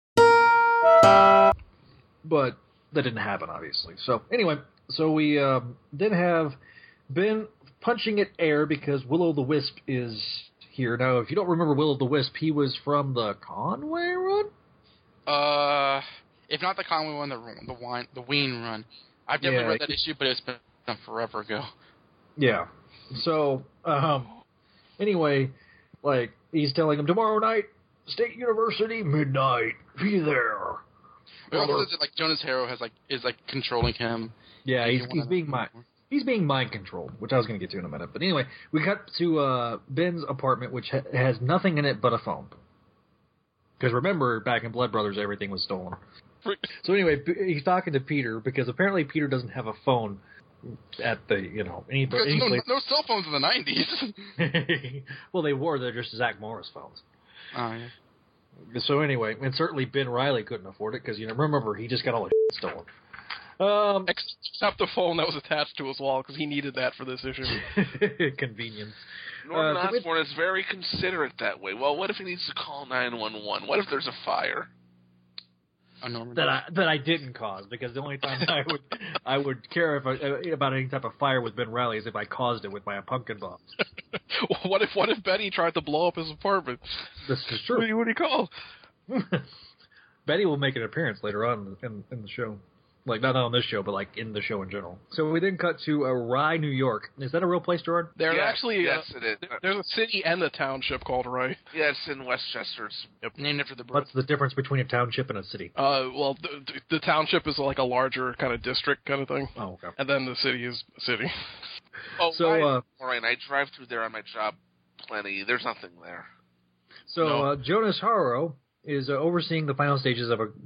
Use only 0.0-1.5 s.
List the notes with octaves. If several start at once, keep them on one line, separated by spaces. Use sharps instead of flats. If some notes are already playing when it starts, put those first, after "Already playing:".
A#4
E5
G3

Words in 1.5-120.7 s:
But that didn't happen, obviously. So anyway, so we um, did have Ben punching at air because Will o' the Wisp is here now. If you don't remember Will o' the Wisp, he was from the Conway run. Uh, if not the Conway one, the the wine the Wein run. I've definitely Yeah. read that issue, but it's been forever ago. Yeah. So, um, anyway, like he's telling him tomorrow night, State University, midnight, be there. It also like Jonas Harrow has like is like controlling him. Yeah, he's, he's being mind he's being mind controlled, which I was going to get to in a minute. But anyway, we cut to uh, Ben's apartment, which ha- has nothing in it but a phone. Because remember, back in Blood Brothers, everything was stolen. So anyway, he's talking to Peter because apparently Peter doesn't have a phone at the you know any, Because any no, no cell phones in the nineties. well, they were. They're just Zach Morris phones. oh yeah. So anyway, and certainly Ben Riley couldn't afford it because you know remember he just got all his shit stolen. Um, Except the phone that was attached to his wall because he needed that for this issue. convenience. Norman Uh, so it- Osborn is very considerate that way. Well, what if he needs to call nine one one? What if there's a fire? Norman. that I that I didn't cause because the only time I would I would care if I, uh, about any type of fire with Ben Riley is if I caused it with my pumpkin bomb. what if what if Betty tried to blow up his apartment? This is What do true. you, what do you call? Betty will make an appearance later on in, in the show. Like not on this show, but like in the show in general. So we then cut to uh, Rye, New York. Is that a real place, Jordan? There's Yes, actually yes, uh, it is. there's a city and a township called Ray. Yeah, in Westchester. It's named after the bird. What's the difference between a township and a city? Uh, well, the, the township is like a larger kind of district kind of thing, Oh, okay. and then the city is a city. Oh, So, right. uh, all right. I drive through there on my job plenty. There's nothing there. So No. uh, Jonas Harrow is uh, overseeing the final stages of a